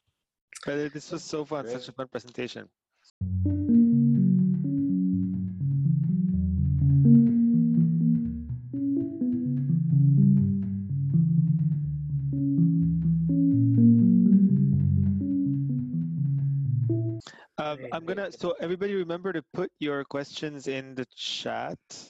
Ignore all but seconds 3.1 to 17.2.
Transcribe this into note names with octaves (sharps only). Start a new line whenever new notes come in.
F#2
D4
A#3
C#3
F#3
D3
C#4
F#3
G2
G2
C#3
E3
F#3
E2
C#3
C#3
A#3
A#3
E3
E3
A#3
D2
B2
C#4
E4
B3
C#3
E3
C#3
G3
G2
G2
C#3
E3
D3
D3
C#2
C#3
C#4
E3
D2
E3
C#4
A#2
A#3
F#3
G3
C#3
F#2
G3
C#4
C#3
B3
E3
C#3
C#3
A#2
E4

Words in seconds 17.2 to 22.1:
Um, I'm gonna. So everybody, remember to put your questions in the chat,